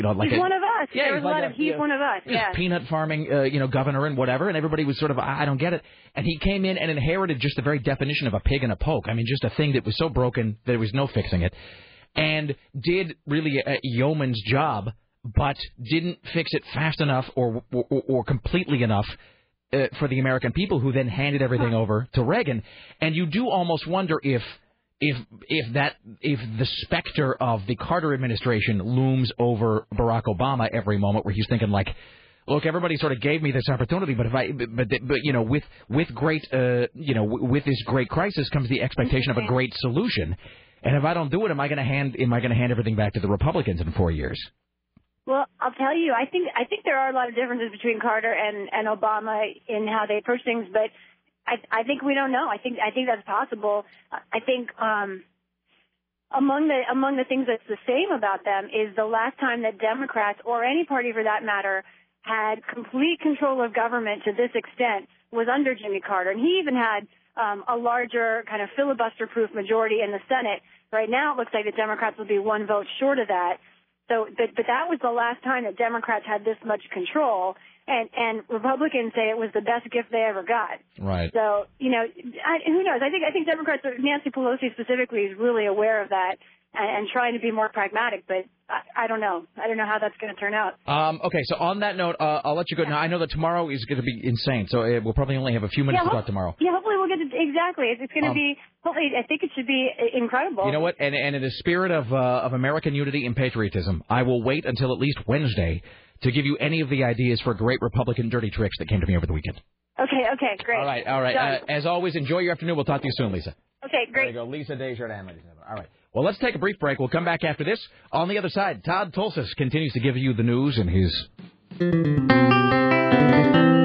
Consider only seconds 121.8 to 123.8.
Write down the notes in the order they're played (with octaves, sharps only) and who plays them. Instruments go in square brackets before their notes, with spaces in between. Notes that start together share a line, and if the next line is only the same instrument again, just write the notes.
[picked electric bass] F3
E3
D3
C3
[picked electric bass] B2 [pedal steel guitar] C4
[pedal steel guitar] G4
[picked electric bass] C3 [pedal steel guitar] C4
[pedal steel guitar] E4
[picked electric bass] C3 [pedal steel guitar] B3
[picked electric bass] D3
C3
[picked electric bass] D3 [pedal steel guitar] D4
[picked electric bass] C3
[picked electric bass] E3 [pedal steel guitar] C4